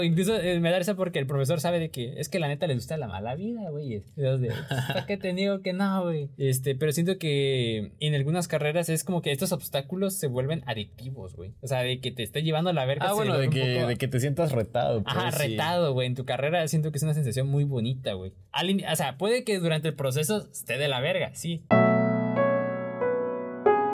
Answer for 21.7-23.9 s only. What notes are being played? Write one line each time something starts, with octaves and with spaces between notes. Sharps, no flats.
B2 F#3 A3 E5
C#5
B4
G#4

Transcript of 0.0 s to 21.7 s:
Incluso eh, me da risa porque el profesor sabe de que es que la neta le gusta la mala vida, güey. ¿para qué te digo que no, güey? Este, pero siento que en algunas carreras es como que estos obstáculos se vuelven adictivos, güey. O sea, de que te esté llevando a la verga. Ah, bueno, de que, poco- de que te sientas retado. pues, Ajá, retado, güey. En tu carrera siento que es una sensación muy bonita, güey. O sea, puede que durante el proceso esté de la verga, sí.